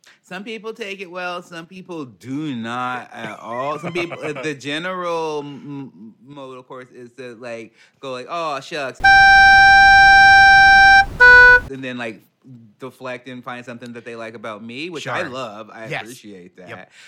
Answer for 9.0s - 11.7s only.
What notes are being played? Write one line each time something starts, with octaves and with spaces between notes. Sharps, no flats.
G5
B4